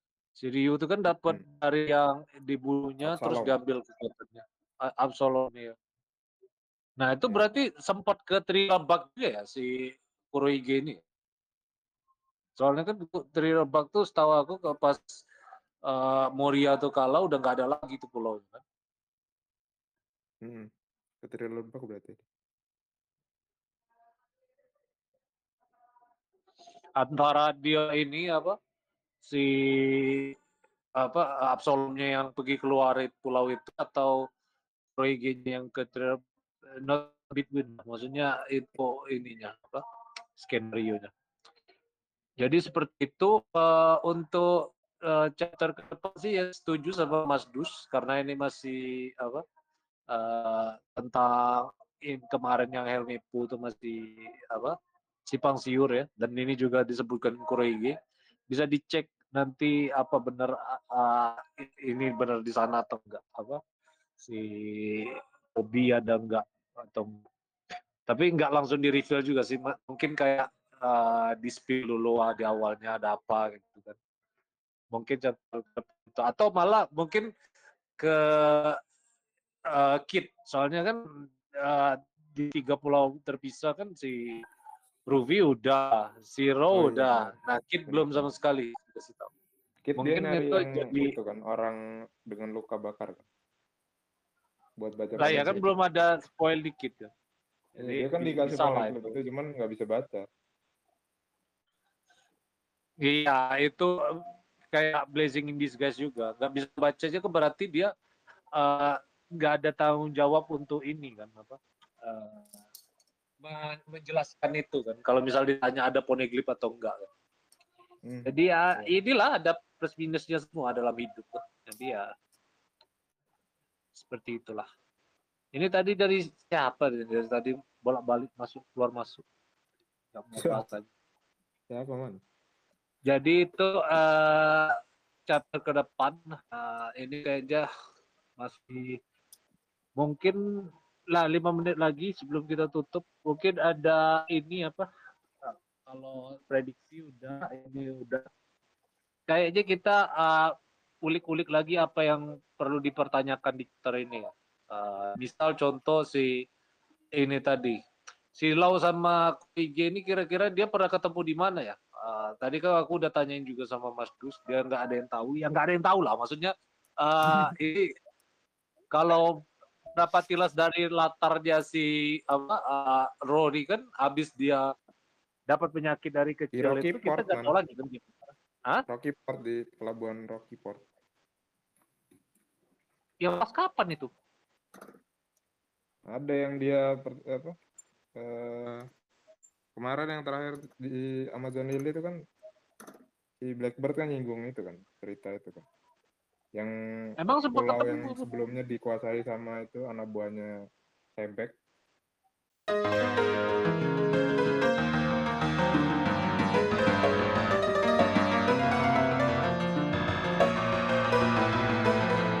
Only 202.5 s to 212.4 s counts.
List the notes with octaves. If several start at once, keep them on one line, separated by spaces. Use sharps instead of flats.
G#3 D#5
G#2
C5
B3
G#3 A#4
G#3
G#3
E3
C#3
G#3
C#3 C5
G#3
B4
C#3
A#3 C5
D#2
D#2
D#2
A#3
D#2
F#3 C5
D3
D3
G2
F#3
G2
G#3 B4
A1
C5
G2
G#3 C#5
A1
A1
G3 D5
D#5
G3
D5
A#3 D#5
G2 C#5
G2
A#3
C3 B4
F5
F#1
F#5
C3 F5
C3 E5
C3
D5
F#1
F3
F3
D3
G#1
G#1
F3
A#1 C#5
A#2
A#1
A#2 C5
A#2
B4
A#1
A2
B1
A2
A3 B4
F3
B4
F3